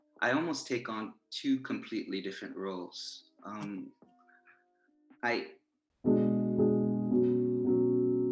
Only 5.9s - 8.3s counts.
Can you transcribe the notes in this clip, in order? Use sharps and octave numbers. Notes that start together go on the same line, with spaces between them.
B2 G#3 D4 G#4
B2 G#3 D4 G#4
B2 F#3 C#4
B2 F#3 C#4